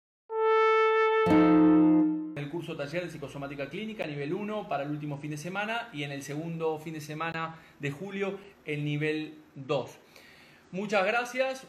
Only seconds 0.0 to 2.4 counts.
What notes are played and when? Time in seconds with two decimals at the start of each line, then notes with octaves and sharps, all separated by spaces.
0.32 A4
1.26 F3 D#4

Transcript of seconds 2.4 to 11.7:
el curso taller de psicosomática clínica, nivel 1, para el último fin de semana, y en el segundo fin de semana de julio, el nivel 2. Muchas gracias,